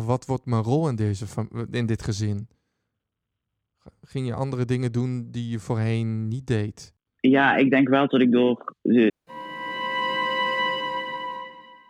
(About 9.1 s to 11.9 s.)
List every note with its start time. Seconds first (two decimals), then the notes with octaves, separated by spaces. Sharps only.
9.32 C5 B5